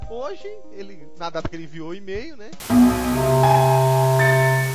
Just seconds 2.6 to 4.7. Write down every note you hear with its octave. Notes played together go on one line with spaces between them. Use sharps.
B1 B2
C3
G#5
A6 C#7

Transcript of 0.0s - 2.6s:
Hoje, ele, na data que ele enviou o e-mail, né?